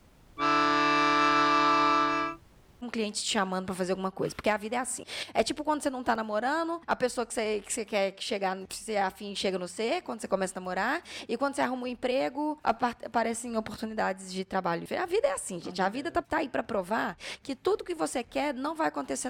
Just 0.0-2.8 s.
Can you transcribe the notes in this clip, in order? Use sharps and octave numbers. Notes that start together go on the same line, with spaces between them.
D3 E4 D6